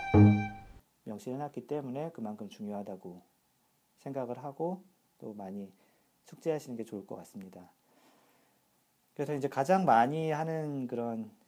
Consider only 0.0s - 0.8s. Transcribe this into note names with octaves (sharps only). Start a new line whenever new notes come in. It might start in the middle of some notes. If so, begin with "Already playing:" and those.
Already playing: G5
G#2